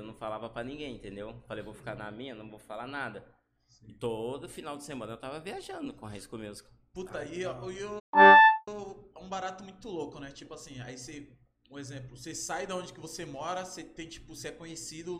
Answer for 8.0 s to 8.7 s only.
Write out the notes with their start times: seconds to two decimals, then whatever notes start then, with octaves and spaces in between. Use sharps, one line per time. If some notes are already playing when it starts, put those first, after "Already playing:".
8.16 G3 D4 G4 A5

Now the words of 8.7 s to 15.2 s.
um barato muito louco, né? Tipo assim, aí você. Um exemplo, você sai da onde que você mora, você tem, tipo, você é conhecido